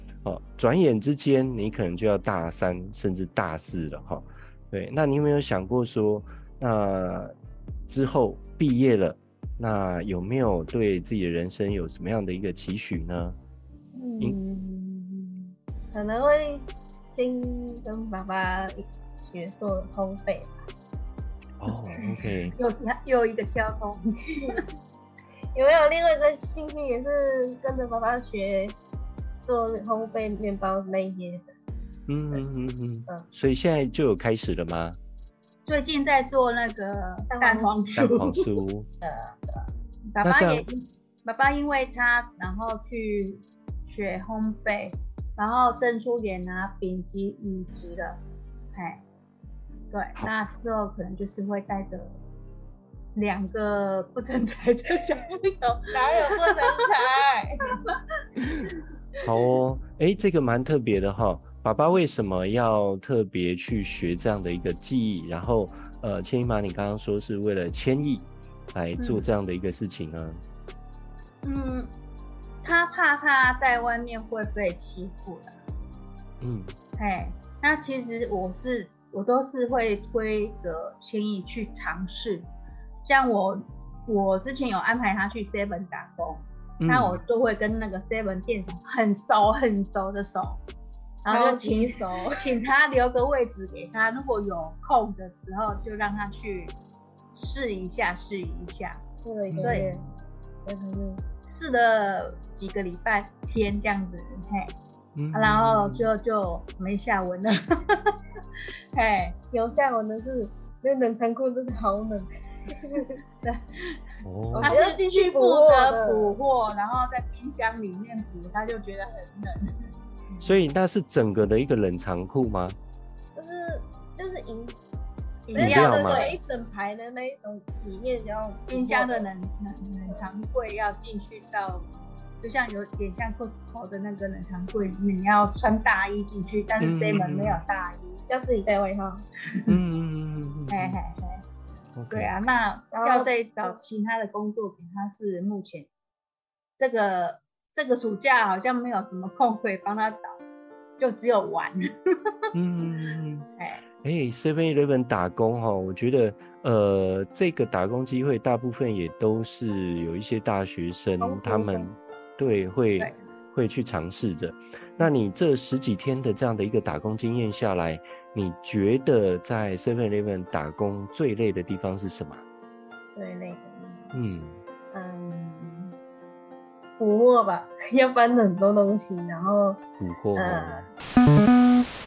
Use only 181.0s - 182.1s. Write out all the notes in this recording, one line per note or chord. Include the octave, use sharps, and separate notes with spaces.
B3
D3
G#3
B3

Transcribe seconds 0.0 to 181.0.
哦，转眼之间你可能就要大三甚至大四了哈。对，那你有没有想过说，那之后毕业了，那有没有对自己的人生有什么样的一个期许呢？嗯，可能会先跟爸爸学做烘焙吧。哦、oh，OK，又 又一个交通，有没有另外一个兴趣也是跟着爸爸学做烘焙面包那一些的？嗯嗯嗯嗯，所以现在就有开始了吗？最近在做那个蛋黄酥。蛋黄酥。呃，爸爸也，爸爸因为他然后去学烘焙，然后证书也拿丙级、乙级了，哎。对，那之后可能就是会带着两个不成才的小朋友，哪有不成才？好哦，哎，这个蛮特别的哈。爸爸为什么要特别去学这样的一个技艺？然后，呃，千一妈，你刚刚说是为了千亿来做这样的一个事情呢？嗯，他怕他在外面会被欺负的。嗯，哎，那其实我是。我都是会推着千亿去尝试，像我，我之前有安排他去 Seven 打工，那、嗯、我都会跟那个 Seven 店长很熟很熟的熟，然后就请熟，请他留个位置给他，如果有空的时候就让他去试一下试一下，对对，试了几个礼拜天这样子，嘿。嗯、然后就就没下文了，嘿，有下文的是那冷藏库真的好冷，对，哦，他是进去负责补货，然后在冰箱里面补，他就觉得很冷。所以那是整个的一个冷藏库吗？就是就是饮饮料嘛，对，一整排的那一种里面然后冰箱的冷冷冷藏柜要进去到，就像有点像 Costco 的那个冷藏柜里面，你要穿大衣进去，但是 Seven 没有大衣，嗯、要自己带外套。嗯嗯嗯嗯，嘿嘿嘿，对啊，那要再找其他的工作给他，是目前这个。这个暑假好像没有什么空可以帮他找，就只有玩。嗯，哎哎，Seven Eleven 打工哈，我觉得呃，这个打工机会大部分也都是 有一些大学生，他们对会对会去尝试着。那你这十几天的这样的一个打工经验下来，你觉得在 Seven Eleven 打工最累的地方是什么？最累的，嗯嗯。补货吧， 要搬很多东西，然后补货，呃，